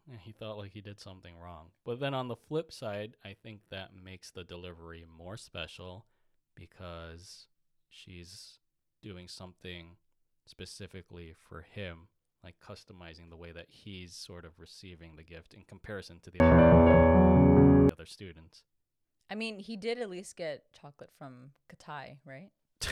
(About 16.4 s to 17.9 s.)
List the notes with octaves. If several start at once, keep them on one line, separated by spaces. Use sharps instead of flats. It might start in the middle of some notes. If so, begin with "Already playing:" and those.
Already playing: E2 C#5
E2
D5
E2
C#5
E2
F#3
C#3
C#3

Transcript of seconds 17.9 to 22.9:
other students. I mean, he did at least get chocolate from Katai, right?